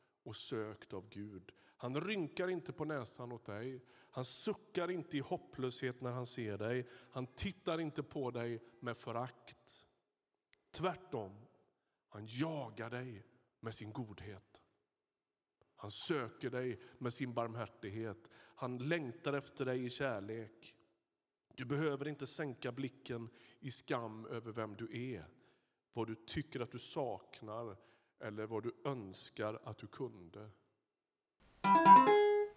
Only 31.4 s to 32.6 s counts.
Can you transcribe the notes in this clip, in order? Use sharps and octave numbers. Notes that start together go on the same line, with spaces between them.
G3
E4
G3
C4
G#4